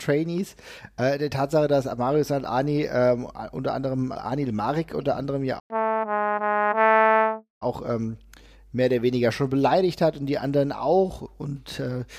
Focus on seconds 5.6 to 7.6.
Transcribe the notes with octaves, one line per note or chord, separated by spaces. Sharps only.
A3
G#3
G#3
A3